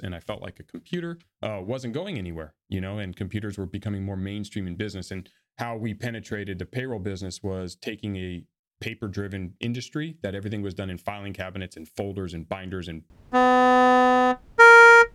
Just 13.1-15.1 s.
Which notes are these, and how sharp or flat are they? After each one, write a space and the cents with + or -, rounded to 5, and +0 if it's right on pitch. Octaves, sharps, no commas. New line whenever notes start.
B3 +35
A#4 +0